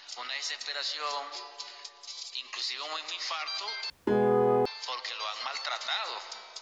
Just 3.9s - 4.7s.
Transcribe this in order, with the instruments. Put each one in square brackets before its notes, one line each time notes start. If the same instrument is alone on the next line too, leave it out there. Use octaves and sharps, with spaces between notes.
[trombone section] B2 B3 G#4 [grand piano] G#3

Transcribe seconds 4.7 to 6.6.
porque lo han maltratado.